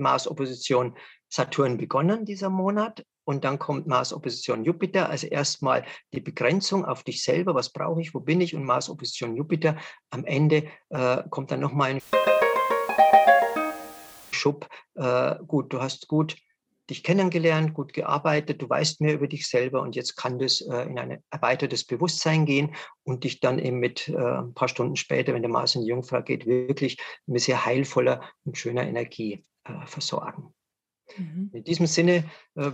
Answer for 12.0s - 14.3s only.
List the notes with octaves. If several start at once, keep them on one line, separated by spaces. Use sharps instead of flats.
C5 D#5
C5 D#5
A#4 C#5
C5
A#4 C#5
G#5
D#5 G5
D#5 G5
C#5 F5
A#4
D#4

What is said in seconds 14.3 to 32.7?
Schub, äh, gut, du hast gut dich kennengelernt, gut gearbeitet, du weißt mehr über dich selber und jetzt kann das äh, in ein erweitertes Bewusstsein gehen und dich dann eben mit äh, ein paar Stunden später, wenn der Mars in die Jungfrau geht, wirklich mit sehr heilvoller und schöner Energie äh, versorgen. Mhm. In diesem Sinne äh,